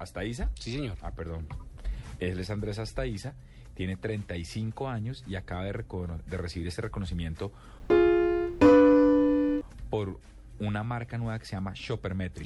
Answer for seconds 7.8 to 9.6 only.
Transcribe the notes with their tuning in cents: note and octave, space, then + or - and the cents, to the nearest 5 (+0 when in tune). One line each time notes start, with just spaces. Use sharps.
F4 -5 G#4 +0
D4 -5 B4 +0